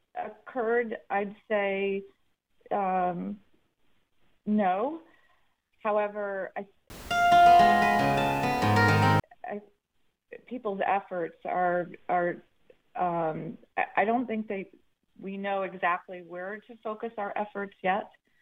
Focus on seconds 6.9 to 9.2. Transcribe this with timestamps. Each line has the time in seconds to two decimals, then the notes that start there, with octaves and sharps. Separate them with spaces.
7.11 F5
7.32 F4
7.46 B3
7.59 G#3
7.82 B4
7.99 C#3
8.17 A5
8.43 B3
8.62 G#2
8.76 A#4
8.88 D#3
9.02 C4